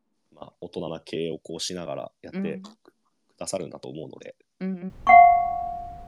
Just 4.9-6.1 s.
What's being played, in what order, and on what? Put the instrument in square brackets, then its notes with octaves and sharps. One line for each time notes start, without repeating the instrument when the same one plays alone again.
[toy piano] F5 F#5 C#6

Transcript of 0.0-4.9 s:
まあ、大人な経営をこうしながらやってうん。くださるんだと思うので、うんうん。